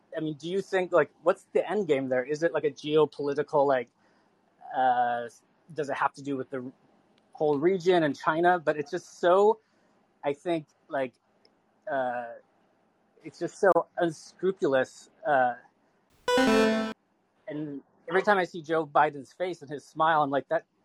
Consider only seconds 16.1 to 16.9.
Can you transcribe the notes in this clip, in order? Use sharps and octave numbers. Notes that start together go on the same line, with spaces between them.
B4
C4
A3